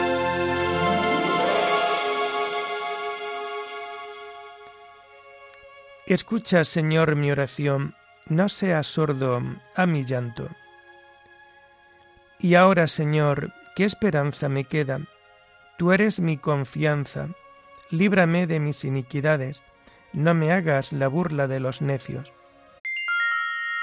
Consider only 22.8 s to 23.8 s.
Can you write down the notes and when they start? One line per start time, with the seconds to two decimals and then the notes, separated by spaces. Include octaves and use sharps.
22.85 C7
22.97 F7
23.08 F6
23.20 A#6
23.31 E6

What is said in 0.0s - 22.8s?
Escucha, Señor, mi oración, no seas sordo a mi llanto. Y ahora, Señor, ¿qué esperanza me queda? Tú eres mi confianza, líbrame de mis iniquidades, no me hagas la burla de los necios.